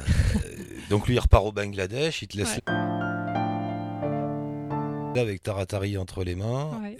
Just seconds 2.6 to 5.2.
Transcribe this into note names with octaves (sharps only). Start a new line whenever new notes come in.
A2 F3 D4 G6
F6
F5
A2 F3 D4 G5
F5
D3 A3 D4 D5
F5
D5
D3 A3 D4 A5